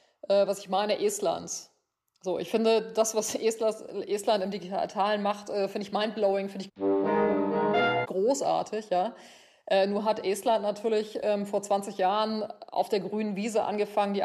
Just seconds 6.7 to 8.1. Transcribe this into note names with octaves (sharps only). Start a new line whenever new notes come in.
G2
D#3 G#3
G2
D#3 G#3
B2 F5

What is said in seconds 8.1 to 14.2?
großartig, ja. Äh, nur hat Estland natürlich ähm, vor 20 Jahren auf der grünen Wiese angefangen, die